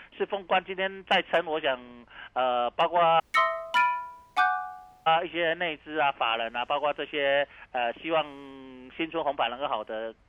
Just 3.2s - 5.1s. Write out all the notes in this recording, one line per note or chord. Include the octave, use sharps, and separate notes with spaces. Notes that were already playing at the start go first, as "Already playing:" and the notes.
E5 C6 D#6 E6 A#6 C#7
B5 F6 A6 D7 D#7
F#5 G#5 D6 F#6 G6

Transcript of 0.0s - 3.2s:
是封关，今天再撑，我想呃，包括